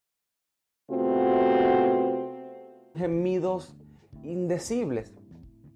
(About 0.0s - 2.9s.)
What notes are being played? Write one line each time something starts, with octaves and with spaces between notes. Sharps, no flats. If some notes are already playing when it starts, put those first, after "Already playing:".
C3 A3 B3 C4 F4 F#4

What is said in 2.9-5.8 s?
gemidos indecibles.